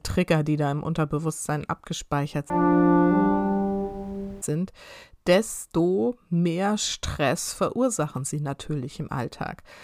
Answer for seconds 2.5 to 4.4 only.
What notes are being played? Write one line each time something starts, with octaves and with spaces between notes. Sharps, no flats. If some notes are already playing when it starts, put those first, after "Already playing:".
Already playing: F3 D4
G3
G3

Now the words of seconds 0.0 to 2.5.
Trigger, die da im Unterbewusstsein abgespeichert